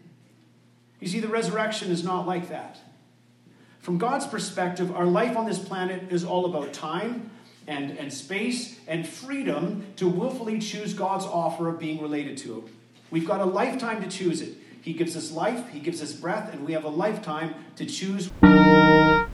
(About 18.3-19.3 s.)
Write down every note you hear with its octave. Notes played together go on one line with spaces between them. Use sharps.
D#3 F#3 D4 A#4